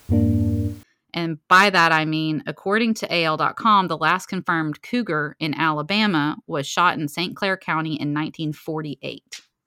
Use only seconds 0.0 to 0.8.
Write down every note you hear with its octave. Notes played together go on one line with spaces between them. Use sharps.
F2 G#2 A#3 D4